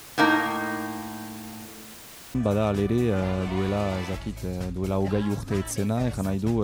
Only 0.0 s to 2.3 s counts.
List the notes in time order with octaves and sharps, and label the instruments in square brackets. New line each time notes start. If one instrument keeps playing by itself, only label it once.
[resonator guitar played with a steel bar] A2 A#3 D#4 A#5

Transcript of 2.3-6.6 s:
bada alere uh, duela, ezakit, uh, duela hogei urte etzena, egan nahi du,